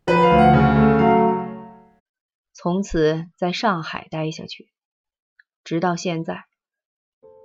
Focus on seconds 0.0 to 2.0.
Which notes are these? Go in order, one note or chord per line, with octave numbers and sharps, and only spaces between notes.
F3 B4
F5
D2
F#5
C#3
A3
F#3 F5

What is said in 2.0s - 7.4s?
从此在上海待下去，直到现在。